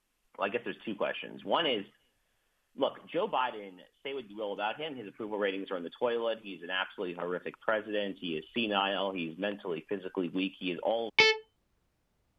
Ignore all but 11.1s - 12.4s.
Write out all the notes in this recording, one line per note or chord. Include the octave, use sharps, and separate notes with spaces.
A4